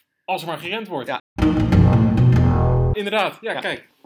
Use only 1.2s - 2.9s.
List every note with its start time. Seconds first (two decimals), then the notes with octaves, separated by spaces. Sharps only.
1.38 D#3 F3
1.57 A#1 A#2
1.72 F#1 B1
1.93 A2
2.17 B2
2.32 E1 E2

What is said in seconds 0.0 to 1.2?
Als er maar gerend wordt. Ja.